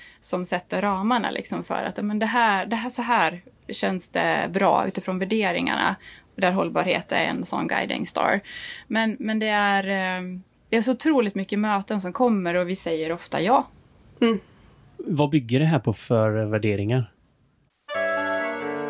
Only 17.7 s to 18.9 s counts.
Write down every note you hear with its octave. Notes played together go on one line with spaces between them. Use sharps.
D5
G2 C#5 E5
D4
A#3
D3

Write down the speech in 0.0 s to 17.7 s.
som sätter ramarna liksom för att men det, här, det här så här känns det bra utifrån värderingarna. Där hållbarhet är en sån guiding star. Men, men det, är, eh, det är så otroligt mycket möten som kommer och vi säger ofta ja. Vad bygger det här på för värderingar?